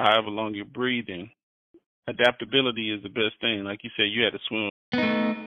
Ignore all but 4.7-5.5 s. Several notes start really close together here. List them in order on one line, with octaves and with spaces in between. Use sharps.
B3 D#4 A3